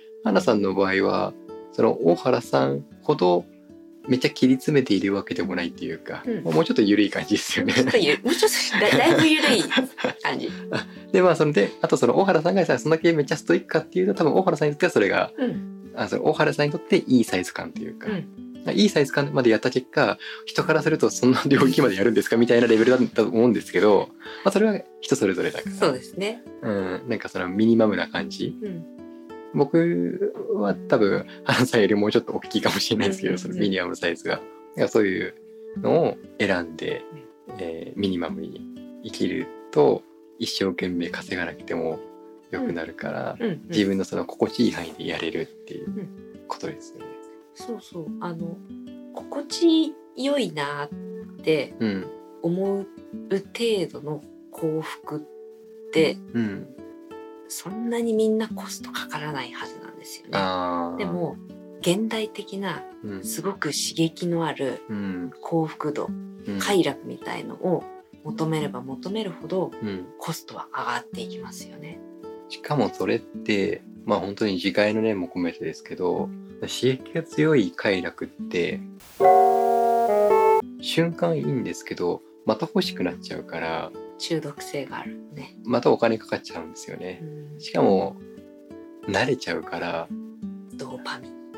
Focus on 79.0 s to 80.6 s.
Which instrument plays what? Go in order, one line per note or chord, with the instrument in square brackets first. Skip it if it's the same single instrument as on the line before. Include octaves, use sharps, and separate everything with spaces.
[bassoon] A#3 [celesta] G4 C#5 F#5
[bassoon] G#3
[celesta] G4 [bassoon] A4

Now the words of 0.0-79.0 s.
花さんの場合は、その大原さんほどめっちゃ切り詰めているわけでもないっていうか、うんもうちょっと緩い感じですよね。ちょっとゆもうちょっとだだいぶ緩い感じ。で、まあ、そので、あとその大原さんがさ、そんだけめっちゃストイックかっていうと、多分大原さんにとってはそれが、うん。あその大原さんにとっていいサイズ感というか、うんいいサイズ感までやった結果、人からするとそんな領域までやるんですかみたいなレベルだと思うんですけど、まあそれは人それぞれだから。そうですね。うん、なんかそのミニマムな感じ。うん。僕は多分、花さんよりもうちょっと大きいかもしれないですけど、うんうんうんそのミニマムのサイズが。そういうのを選んで、えーミニマムに生きると、一生懸命稼がなくても良くなるから、うん、うん。自分のその心地いい範囲でやれるっていううことですよね。そうそう。あの、心地良いなってうん。思う程度の幸福って、うん。そんなにみんなコストかからないはずなんですよね。で、も、現代的なうん。すごく刺激のあるうん。幸福度、うん。快楽みたいのを求めれば求めるほどうん。コストは上がっていきますよね。しかもそれって、まあ本当に自戒の念も込めてですけど、刺激が強い快楽って、